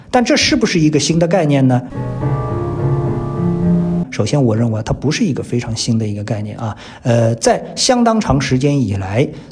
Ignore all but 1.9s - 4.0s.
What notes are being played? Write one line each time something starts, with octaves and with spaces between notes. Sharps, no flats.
B2 G#3 C#4
C#2 B2 A3 D4
G#2 G#3 C#4 F4
C#2 B2 A3 D4 F4
A2 G#3 B3 D4
A2 F3 A3
F2 F3 G#3